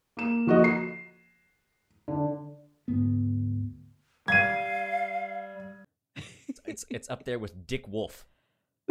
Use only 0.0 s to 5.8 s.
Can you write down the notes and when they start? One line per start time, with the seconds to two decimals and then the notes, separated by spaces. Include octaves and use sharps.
0.17 A#3 E7
0.47 F3 A#3 F#4 A4 D#5
0.64 C7
2.08 D3
2.88 D2 G#2 B3
4.28 G3 F5 G#6 D#7